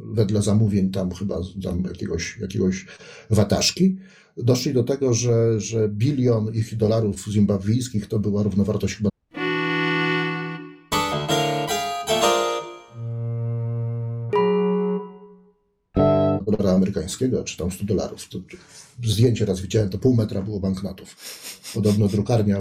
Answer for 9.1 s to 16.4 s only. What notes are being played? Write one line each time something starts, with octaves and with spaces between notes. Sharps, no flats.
E3 D4 F#4
D4 G#4 A4 B4 B5 C#6
D2
A2 D3 A#4 F5
G#4 F5 G5 B5
A#2 A3 A4 G5
D4 F4 G#4 A#4 C5 D5
A#2
F#3 G#4 B5
G2 D3 E5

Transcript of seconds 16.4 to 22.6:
dolara amerykańskiego, czy tam 100 dolarów. To, zdjęcie raz widziałem, to pół metra było banknotów. Podobno drukarnia